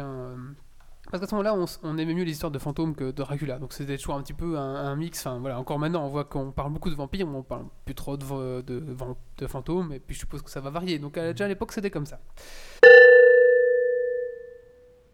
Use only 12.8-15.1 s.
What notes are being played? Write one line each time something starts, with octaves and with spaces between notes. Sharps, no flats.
A#4 B4 A6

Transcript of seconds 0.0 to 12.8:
euh, parce qu'à ce moment-là, on, aimait mieux les histoires de fantômes que de Dracula. Donc c'était toujours un petit peu un, un mix. Enfin voilà, encore maintenant, on voit qu'on parle beaucoup de vampires, mais on parle plus trop de, de, fantômes. Et puis je suppose que ça va varier. Donc déjà à l'époque, c'était comme ça.